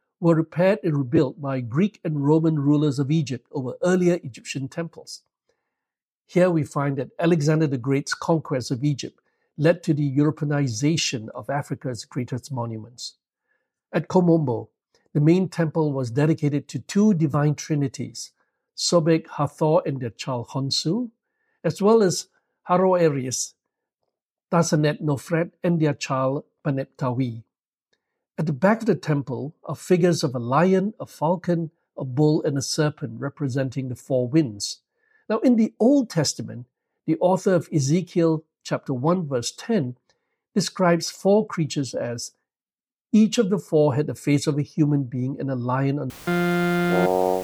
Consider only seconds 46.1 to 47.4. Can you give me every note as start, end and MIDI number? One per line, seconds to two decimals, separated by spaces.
46.27 47.06 53
46.91 47.38 42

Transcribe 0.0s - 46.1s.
were repaired and rebuilt by Greek and Roman rulers of Egypt over earlier Egyptian temples. Here we find that Alexander the Great's conquest of Egypt led to the Europeanization of Africa's greatest monuments. At Kom Ombo, the main temple was dedicated to two divine trinities, Sobek Hathor and their child Khonsu, as well as Haroeris, Tasanet Nofret and their child Paneptawi. At the back of the temple are figures of a lion, a falcon, a bull, and a serpent representing the four winds. Now, in the Old Testament, the author of Ezekiel chapter 1, verse 10, describes four creatures as each of the four had the face of a human being and a lion on